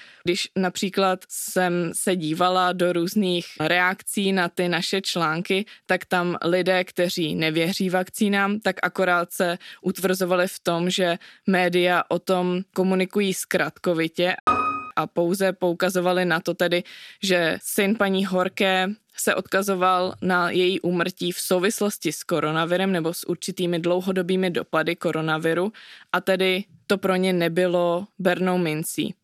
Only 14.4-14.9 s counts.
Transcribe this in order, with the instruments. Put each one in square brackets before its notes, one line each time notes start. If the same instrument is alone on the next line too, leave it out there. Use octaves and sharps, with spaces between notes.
[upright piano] D#6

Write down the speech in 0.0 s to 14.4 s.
Když například jsem se dívala do různých reakcí na ty naše články, tak tam lidé, kteří nevěří vakcínám, tak akorát se utvrzovali v tom, že média o tom komunikují zkratkovitě